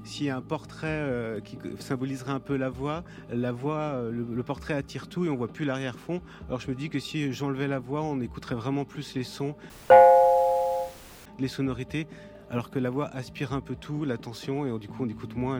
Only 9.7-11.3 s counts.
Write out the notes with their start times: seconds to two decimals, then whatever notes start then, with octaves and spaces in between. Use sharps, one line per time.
9.90 C5 F5 G#5